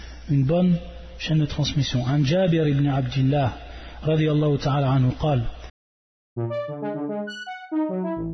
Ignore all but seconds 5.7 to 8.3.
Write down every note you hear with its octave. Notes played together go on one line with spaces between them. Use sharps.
A#2
D5
D3
G#3
D3
G#3
F#6
F#5
D#4
F#3
E4
A1